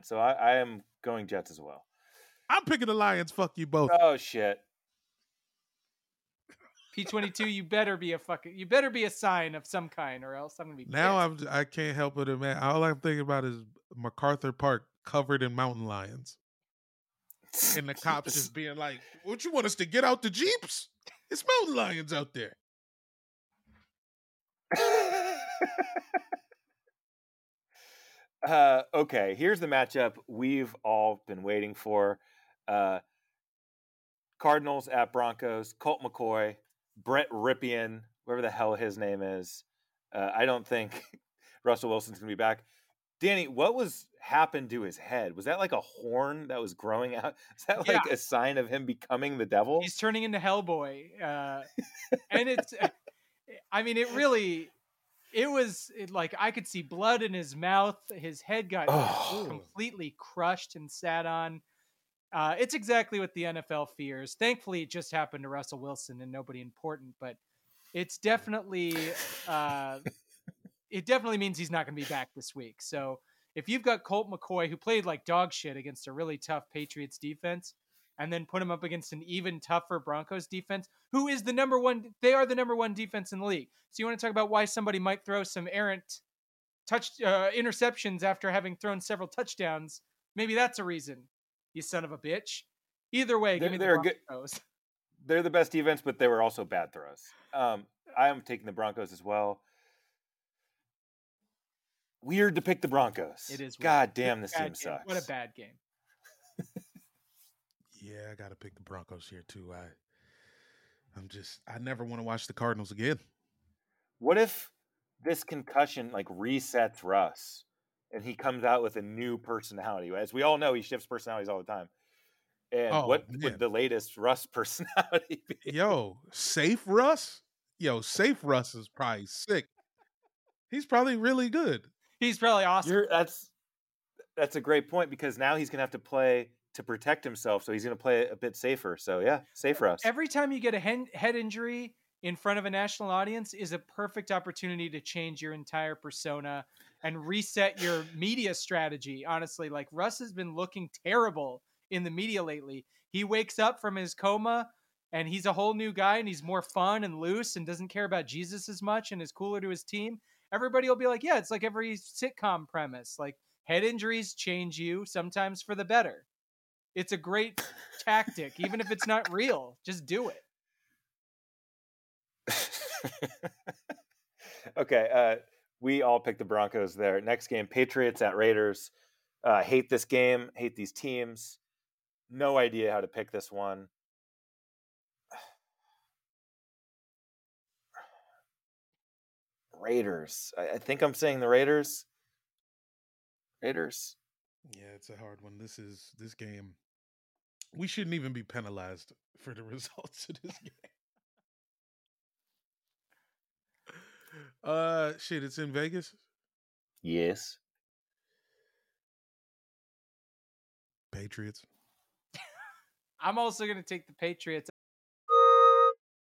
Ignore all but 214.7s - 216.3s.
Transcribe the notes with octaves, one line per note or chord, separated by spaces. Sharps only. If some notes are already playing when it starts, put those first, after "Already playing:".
A#4 C5 D#6